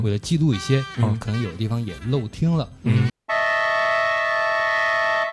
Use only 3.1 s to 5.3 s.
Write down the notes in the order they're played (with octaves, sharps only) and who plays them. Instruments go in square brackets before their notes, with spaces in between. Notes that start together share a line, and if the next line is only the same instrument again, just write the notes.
[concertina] D#5 E5 A5 C#6